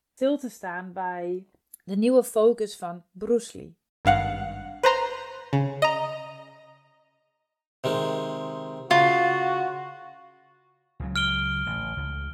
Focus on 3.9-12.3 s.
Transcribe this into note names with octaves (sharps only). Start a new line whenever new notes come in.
G#1 G2 F5 F#5
B4 C5 A#5 C6
C#3
D#5 A#5
C3 D#3 G#3
C#3 F4 F#4
C#2 C#3 F#3
F6 D7 G7
A1
C#2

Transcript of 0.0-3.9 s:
stil te staan bij de nieuwe focus van Bruce Lee.